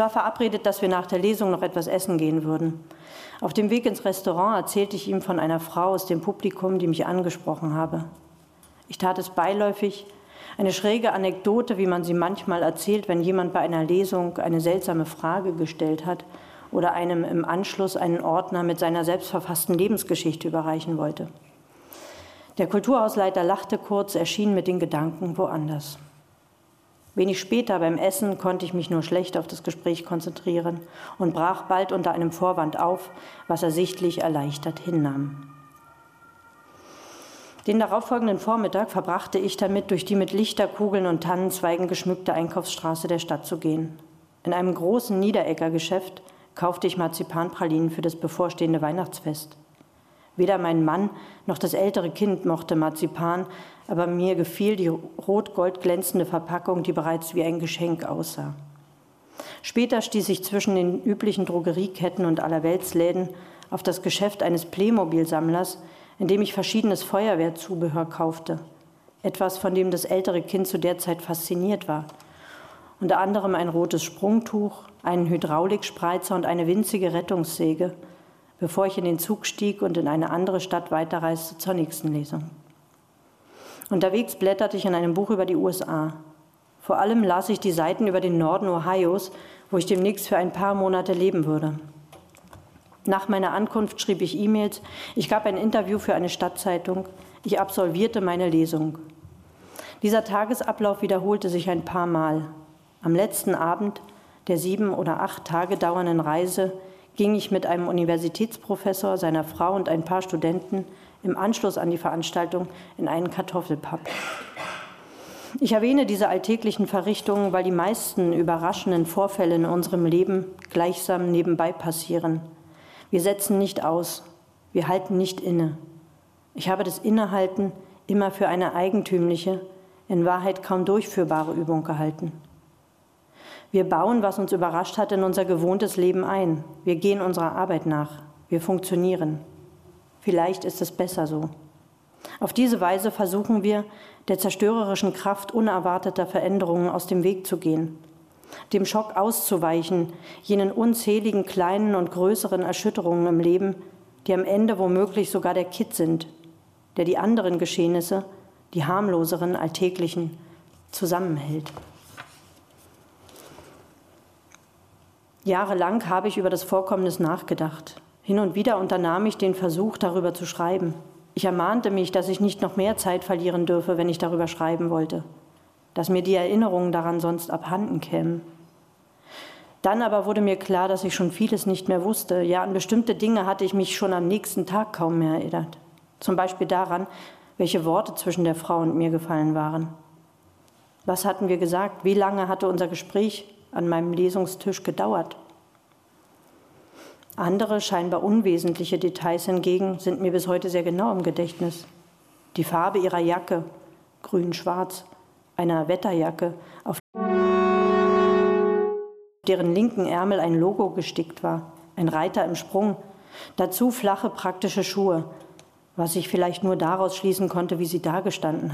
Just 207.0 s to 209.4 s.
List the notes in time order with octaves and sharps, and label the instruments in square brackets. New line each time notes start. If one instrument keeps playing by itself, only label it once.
[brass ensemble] G3 A3 F#4
[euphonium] G#4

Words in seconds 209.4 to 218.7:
deren linken Ärmel ein Logo gestickt war, ein Reiter im Sprung, dazu flache praktische Schuhe, was ich vielleicht nur daraus schließen konnte, wie sie dagestanden